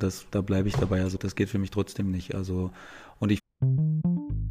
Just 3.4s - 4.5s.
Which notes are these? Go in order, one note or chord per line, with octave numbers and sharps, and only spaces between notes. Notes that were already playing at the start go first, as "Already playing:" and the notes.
C3
D#3
F3
D4
G#1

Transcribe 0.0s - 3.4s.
das, da bleibe ich dabei. Also das geht für mich trotzdem nicht. Also und ich